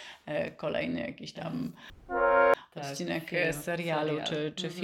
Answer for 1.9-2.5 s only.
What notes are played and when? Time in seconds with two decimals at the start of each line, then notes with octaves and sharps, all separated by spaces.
2.11 C4 F4 A#4 C#5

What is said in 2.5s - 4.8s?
Tak, odcinek film, e, serialu serial. czy, czy Mhm.